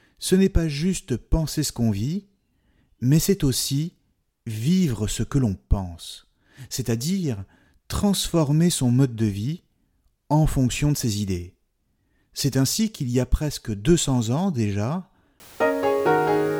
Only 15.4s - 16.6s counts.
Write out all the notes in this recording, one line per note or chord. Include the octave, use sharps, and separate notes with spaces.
C#4 A#4 D#5
G#4 C#5
D#3 F#4 A#4
D#4 G#4